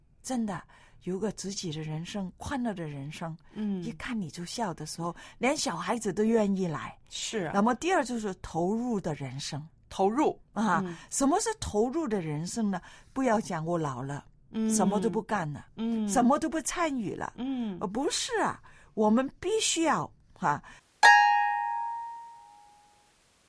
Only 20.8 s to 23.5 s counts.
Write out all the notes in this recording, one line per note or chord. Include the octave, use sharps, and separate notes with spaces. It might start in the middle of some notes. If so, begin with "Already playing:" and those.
G#5 A#5